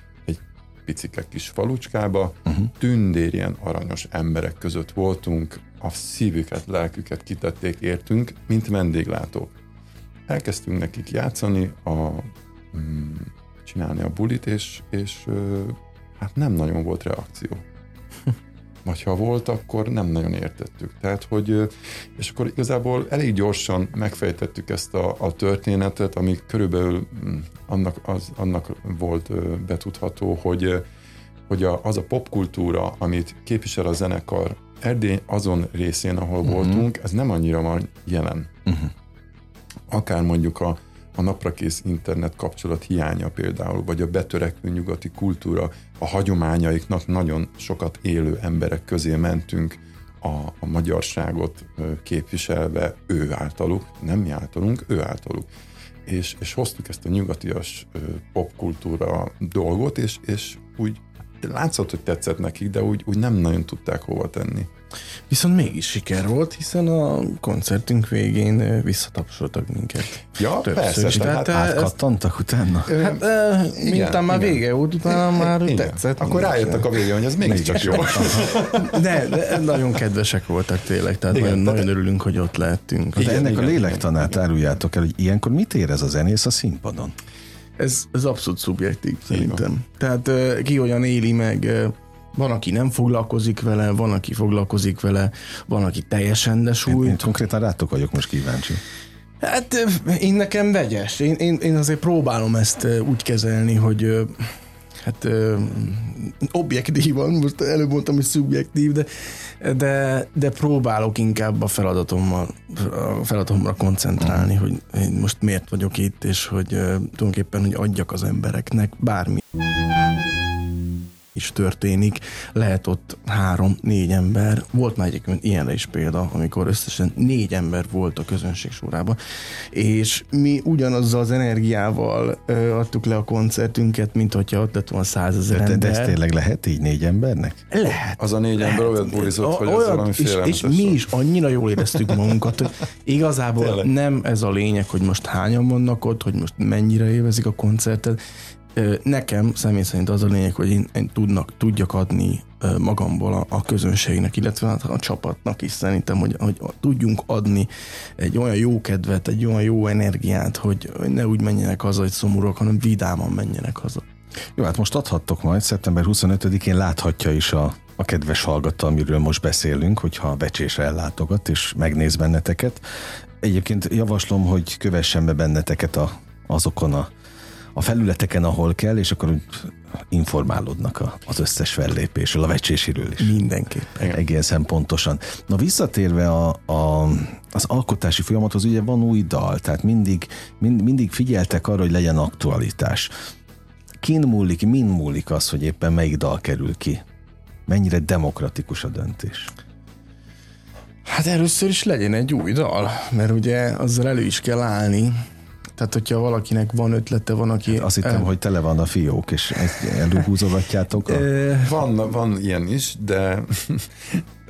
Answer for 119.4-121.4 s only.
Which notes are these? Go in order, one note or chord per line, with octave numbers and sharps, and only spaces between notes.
E2 E3
G#5
E2 E3
G5
E2 E3
F3 G#5
E3
F2 F3